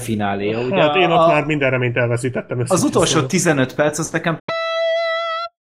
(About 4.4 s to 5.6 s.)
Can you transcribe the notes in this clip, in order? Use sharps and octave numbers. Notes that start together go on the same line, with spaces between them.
E5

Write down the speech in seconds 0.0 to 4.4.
finálé. Ugye hát én ott a, már minden reményt elveszítettem. Az utolsó 15 perc, az nekem